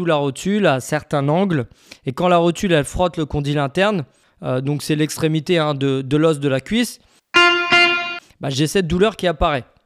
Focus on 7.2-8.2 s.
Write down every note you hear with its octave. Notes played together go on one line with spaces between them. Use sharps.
F4
F4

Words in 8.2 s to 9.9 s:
bah, j'ai cette douleur qui apparaît.